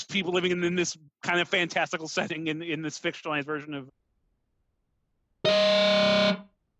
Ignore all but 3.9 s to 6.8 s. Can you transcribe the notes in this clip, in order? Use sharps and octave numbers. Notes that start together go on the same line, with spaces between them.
G3 D#5